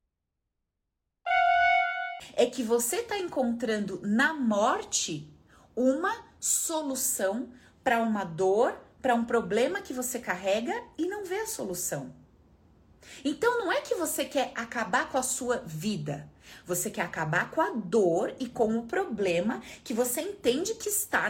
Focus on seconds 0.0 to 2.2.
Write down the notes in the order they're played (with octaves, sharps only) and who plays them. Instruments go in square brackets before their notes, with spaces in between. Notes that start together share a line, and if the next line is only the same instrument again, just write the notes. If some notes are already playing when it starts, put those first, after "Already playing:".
[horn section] F5 F#5